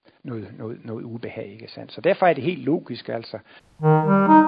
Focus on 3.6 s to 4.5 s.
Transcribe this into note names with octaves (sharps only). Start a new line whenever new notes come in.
D#3
G3
D#4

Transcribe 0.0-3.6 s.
noget, noget, noget ubehag. Ikke sandt? Så derfor er det helt logisk, altså,